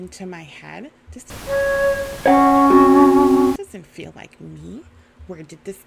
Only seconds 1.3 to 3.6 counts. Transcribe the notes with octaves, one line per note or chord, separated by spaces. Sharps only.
C#5
C#4 C#5 F#5
C4 F#4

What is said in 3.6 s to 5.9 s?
doesn't feel like me. Where did this